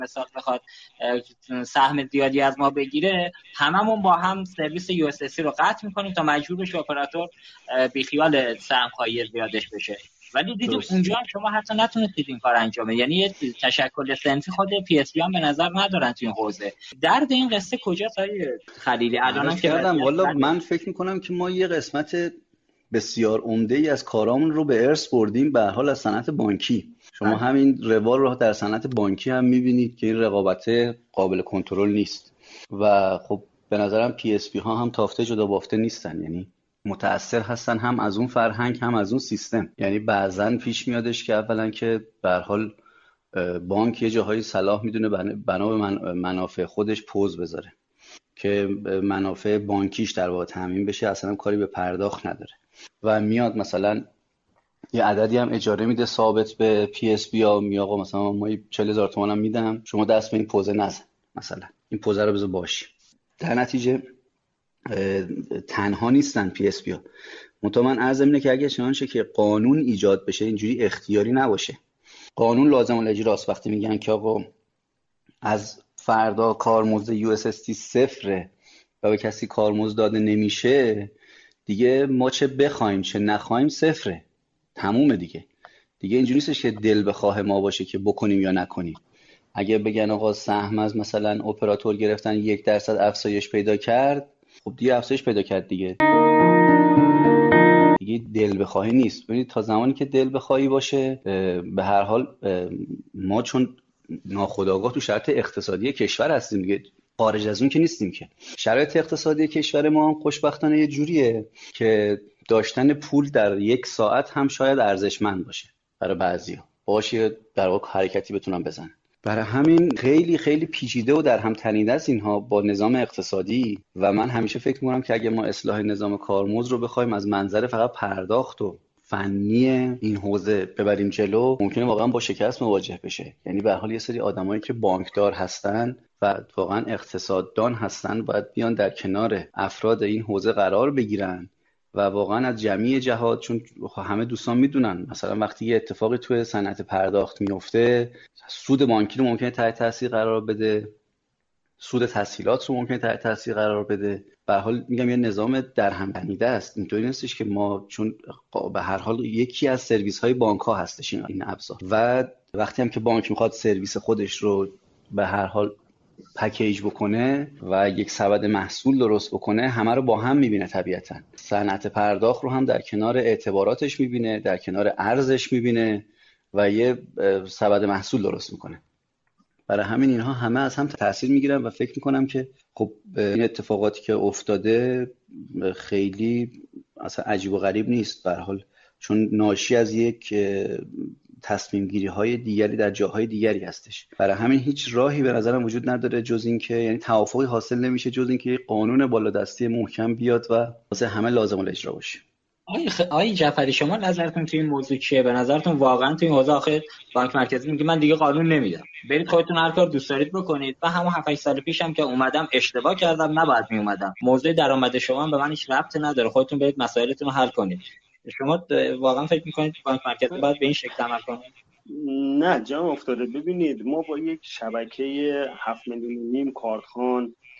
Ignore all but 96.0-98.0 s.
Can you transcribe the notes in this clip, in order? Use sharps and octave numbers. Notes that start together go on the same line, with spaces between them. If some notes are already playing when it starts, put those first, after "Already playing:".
Already playing: D3 D#4
A#3
F3
D4
D3
A#3
F3 D#4
D4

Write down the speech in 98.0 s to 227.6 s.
دیگه دل بخواهی نیست. ببینید تا زمانی که دل بخواهی باشه به هر حال ما چون ناخودآگاه تو شرط اقتصادی کشور هستیم دیگه خارج از اون که نیستیم که. شرایط اقتصادی کشور ما هم خوشبختانه یه جوریه که داشتن پول در یک ساعت هم شاید ارزشمند باشه برای بعضیا باشه در واقع حرکتی بتونن بزنن. برای همین خیلی خیلی پیچیده و در هم تنیده است اینها با نظام اقتصادی و من همیشه فکر می‌کنم که اگه ما اصلاح نظام کارمزد رو بخوایم از منظر فقط پرداخت و فنی این حوزه ببریم جلو ممکنه واقعا با شکست مواجه بشه. یعنی به حال یه سری آدمایی که بانکدار هستن و واقعا اقتصاددان هستن باید بیان در کنار افراد این حوزه قرار بگیرن. و واقعا از جمعی جهات چون همه دوستان می‌دونن مثلا وقتی یه اتفاقی توی صنعت پرداخت میفته سود بانکی رو ممکنه تحت تاثیر قرار بده سود تسهیلات رو ممکنه تحت تاثیر قرار بده. به حال میگم یه نظام در هم بنیده است. اینطوری نیستش که ما چون به هر حال یکی از سرویس های بانک ها هستش این ابزار. و وقتی هم که بانک می‌خواد سرویس خودش رو به هر حال پکیج بکنه و یک سبد محصول درست بکنه همه رو با هم می‌بینه طبیعتا. صنعت پرداخت رو هم در کنار اعتباراتش می‌بینه در کنار ارزش می‌بینه و یه سبد محصول درست می‌کنه. برای همین اینها همه از هم تاثیر می‌گیرن و فکر می‌کنم که خب این اتفاقاتی که افتاده خیلی اصلا عجیب و غریب نیست. به حال چون ناشی از یک تصمیم گیری های دیگری در جاهای دیگری هستش. برای همین هیچ راهی به نظرم وجود نداره جز اینکه یعنی توافقی حاصل نمیشه جز اینکه قانون بالادستی محکم بیاد و واسه همه لازم الاجرا باشه. آقای, خ... آقای جعفری شما نظرتون تو این موضوع چیه؟ به نظرتون واقعا تو این حوزه آخر بانک مرکزی میگه من دیگه قانون نمیدم. برید خودتون هر کار دوست دارید بکنید. و همون 7 سال پیشم که اومدم اشتباه کردم نباید می اومدم موضوع درآمد شما به من هیچ ربطی نداره. خودتون برید مسائلتون رو حل کنید. شما واقعا فکر می‌کنید بانک مرکزی باید به این شکل عمل کنه نه جام افتاده. ببینید ما با یک شبکه 7 میلیون نیم کارتخان